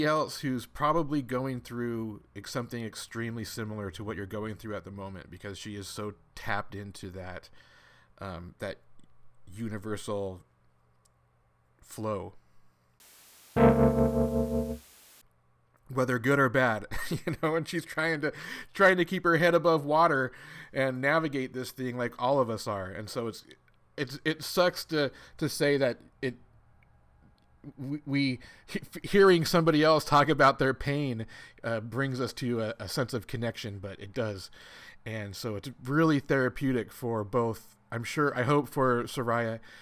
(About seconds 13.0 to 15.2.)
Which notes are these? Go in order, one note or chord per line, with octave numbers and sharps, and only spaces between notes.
C#2 A#3 A4 C5 E5